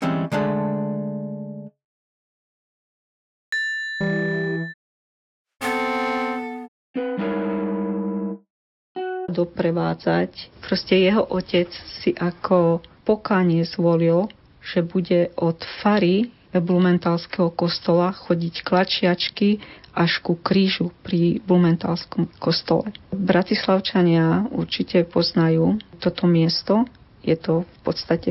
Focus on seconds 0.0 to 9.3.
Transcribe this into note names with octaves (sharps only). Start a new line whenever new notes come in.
E3 G3 G#3 C4 C#4
D3 G#3 A3 D4
A6
E3 G3
B3 C4 A4
C4 B4
G3 G#3 D#4 E4 A#4 C#5
F#4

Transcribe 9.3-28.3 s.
doprevádzať. Proste jeho otec si ako pokánie zvolil, že bude od fary Blumentalského kostola chodiť klačiačky až ku krížu pri Blumentalskom kostole. Bratislavčania určite poznajú toto miesto, je to v podstate